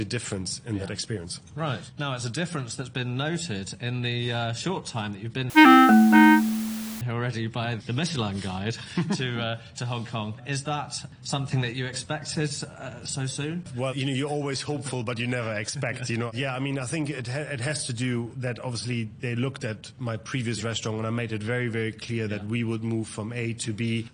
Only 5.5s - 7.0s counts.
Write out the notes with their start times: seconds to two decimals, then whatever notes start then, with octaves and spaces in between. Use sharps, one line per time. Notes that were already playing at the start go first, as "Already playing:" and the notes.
5.56 D#4
5.65 C4 E4
5.89 A3
6.13 A3 D#4